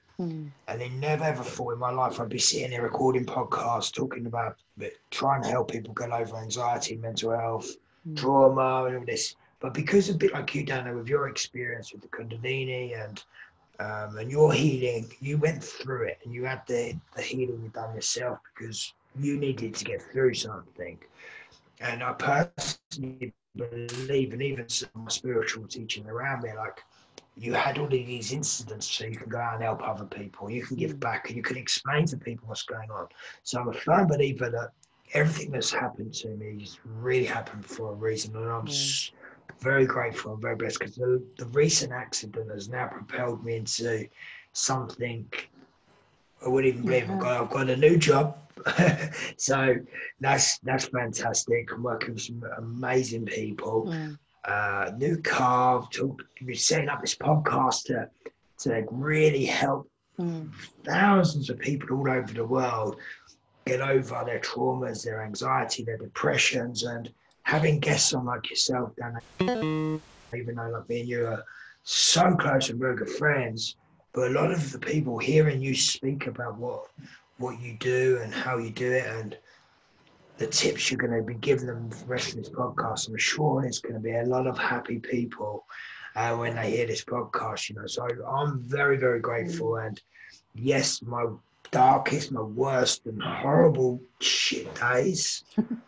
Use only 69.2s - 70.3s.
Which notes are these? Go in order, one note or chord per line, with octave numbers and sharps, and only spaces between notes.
F#3
B3
A3
D#3